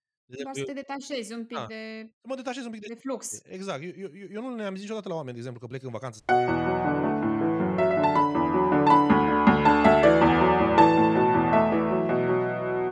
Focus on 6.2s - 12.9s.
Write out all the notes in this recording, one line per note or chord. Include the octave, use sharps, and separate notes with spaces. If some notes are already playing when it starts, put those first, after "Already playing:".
B2 F#5
E2
F#3
D3
A3
A2
E3
F#2
F#3 E5
E5
D3
A5
D3 B5
E2
F#3
D3
A5
D3 B5
D2
D3
D2
D3 A5
D2 E5
E3 D5
E2
F#3
A2
E3 A5
A2
B2
E2
A3 E5
E3
F#3
B2
F#3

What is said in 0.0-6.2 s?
Doar să te detașezi un pic da, de Să mă detașez un pic de, de flux. Exact. Eu, eu, eu nu le-am zis niciodată la oameni, de exemplu, că plec în vacanță